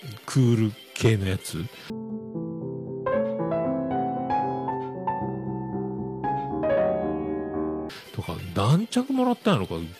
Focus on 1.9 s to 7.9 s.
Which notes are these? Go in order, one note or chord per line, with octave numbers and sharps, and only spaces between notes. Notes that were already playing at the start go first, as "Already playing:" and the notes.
Already playing: C3 A3
A3
E3
C3
C3
C5
A3 C#5
E3
E5
C4
C3 F#5
C4
G#5
C3
C3 A5
F#3
A5
C2
C2
C2
C2
C#3 G#5
D#2
D#5
C#5
F#3 D#5
D#2
D#2
D#2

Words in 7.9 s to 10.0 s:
とか、何着もらったんやろか、